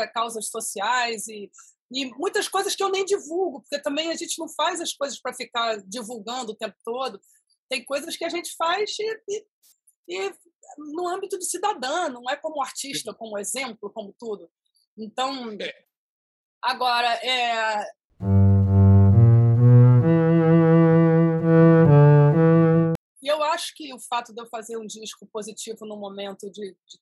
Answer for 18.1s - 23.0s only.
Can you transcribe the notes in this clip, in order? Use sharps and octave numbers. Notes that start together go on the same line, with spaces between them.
G2
G2
A#2
B2
E3
E3
D3
E3